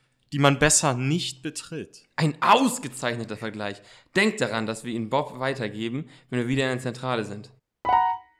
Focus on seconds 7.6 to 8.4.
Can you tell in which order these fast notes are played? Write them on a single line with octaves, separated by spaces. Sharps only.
B5 F#5 A#5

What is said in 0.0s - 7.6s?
die man besser nicht betritt. Ein ausgezeichneter Vergleich. Denkt daran, dass wir ihn Bob weitergeben, wenn wir wieder in der Zentrale sind.